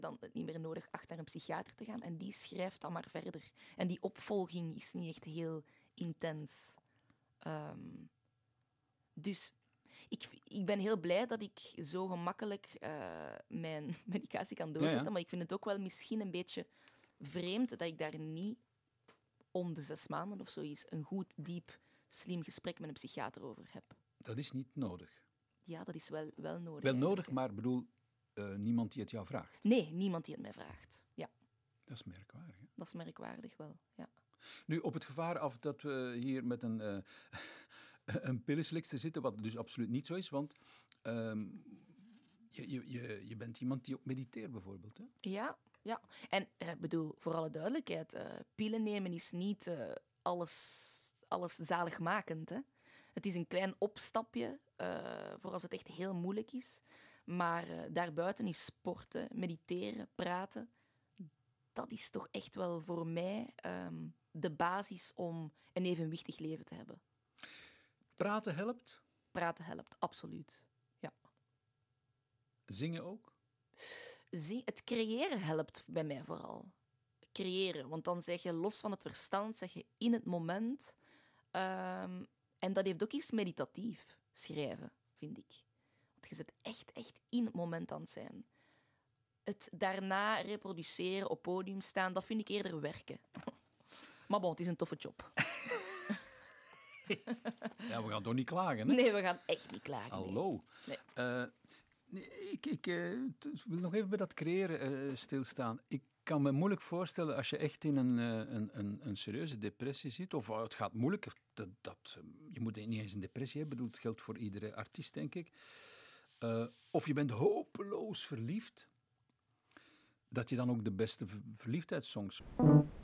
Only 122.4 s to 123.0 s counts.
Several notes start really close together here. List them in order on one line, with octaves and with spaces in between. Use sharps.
B3 D#3 D3 D4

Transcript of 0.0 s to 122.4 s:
dan het niet meer nodig acht naar een psychiater te gaan. En die schrijft dan maar verder. En die opvolging is niet echt heel intens. Ehm, dus Ik, ik ben heel blij dat ik zo gemakkelijk eh, mijn medicatie kan doorzetten, Ja, ja. maar ik vind het ook wel misschien een beetje vreemd dat ik daar niet om de zes maanden of zoiets een goed, diep, slim gesprek met een psychiater over heb. Dat is niet nodig. Ja, dat is wel, wel nodig. Wel nodig, maar bedoel, eh, niemand die het jou vraagt. Nee, niemand die het mij vraagt. Ja, Dat is merkwaardig. Hè? dat is merkwaardig wel. Ja. Nu, op het gevaar af dat we hier met een, eh een pillenslikster zitten, wat dus absoluut niet zo is, want ehm, je, je, je, je bent iemand die ook mediteert bijvoorbeeld. Hè? Ja, ja. En ik bedoel, voor alle duidelijkheid, eh pillen nemen is niet eh, alles, alles zaligmakend. Hè? Het is een klein opstapje eh, voor als het echt heel moeilijk is. Maar eh, daarbuiten is sporten, mediteren, praten. Dat is toch echt wel voor mij ehm, de basis om een evenwichtig leven te hebben. Praten helpt, Praten helpt, absoluut. Ja. zingen ook. Zing- het creëren helpt bij mij vooral. Creëren, want dan zeg je los van het verstand, zeg je in het moment. Ehm, en dat heeft ook iets meditatief, schrijven, vind ik. Want je zit echt, echt in het moment aan het zijn. Het daarna reproduceren, op podium staan, dat vind ik eerder werken. Maar bon, het is een toffe job. Ja, we gaan toch niet klagen, hè? Nee, we gaan echt niet klagen. Hallo. Nee. Eh, ik ik eh, t- wil nog even bij dat creëren eh, stilstaan. Ik kan me moeilijk voorstellen als je echt in een, een, een, een serieuze depressie zit, of het gaat moeilijk, dat, dat, je moet niet eens een depressie hebben, bedoel, het geldt voor iedere artiest, denk ik. Of je bent hopeloos verliefd, dat je dan ook de beste ver- verliefdheidssongs